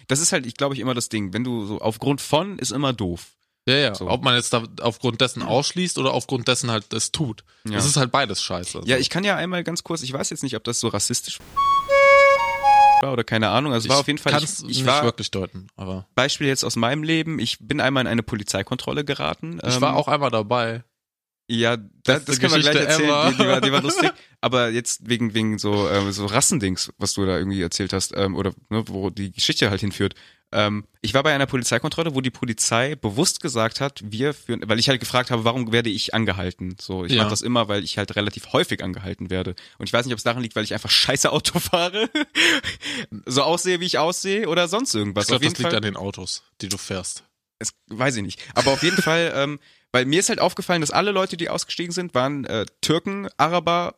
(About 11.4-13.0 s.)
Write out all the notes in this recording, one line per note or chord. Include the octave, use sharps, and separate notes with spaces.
C#6
C#5
A#5
G#5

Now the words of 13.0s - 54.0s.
war oder keine Ahnung. Also es war auf jeden Fall, ich, ich nicht war, wirklich deuten, aber Beispiel jetzt aus meinem Leben, ich bin einmal in eine Polizeikontrolle geraten. ich ähm, war auch einmal dabei. Ja, da, Beste das können wir gleich erzählen, die, die, war, die war lustig. Aber jetzt wegen wegen so äh, so Rassendings, was du da irgendwie erzählt hast, ähm, oder ne, wo die Geschichte halt hinführt. Ähm, ich war bei einer Polizeikontrolle, wo die Polizei bewusst gesagt hat, wir führen, weil ich halt gefragt habe, warum werde ich angehalten? So, ich Ja. mache das immer, weil ich halt relativ häufig angehalten werde. Und ich weiß nicht, ob es daran liegt, weil ich einfach scheiße Auto fahre, so aussehe, wie ich aussehe, oder sonst irgendwas. Ich glaube, das liegt Fall- an den Autos, die du fährst. es, weiß ich nicht. Aber auf jeden Fall, ähm, weil mir ist halt aufgefallen, dass alle Leute, die ausgestiegen sind, waren äh, Türken, Araber